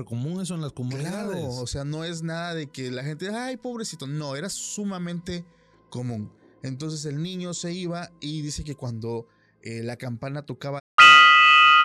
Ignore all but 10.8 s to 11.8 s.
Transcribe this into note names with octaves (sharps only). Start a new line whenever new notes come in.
D#6 F6 B6 D#7 E7 F#7